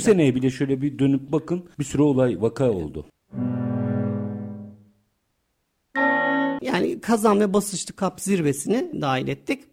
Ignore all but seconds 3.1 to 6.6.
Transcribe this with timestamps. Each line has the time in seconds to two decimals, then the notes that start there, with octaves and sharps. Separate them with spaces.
3.31 G#2 B2 G3
5.96 E3 B3 C#4 D5 A5 A#6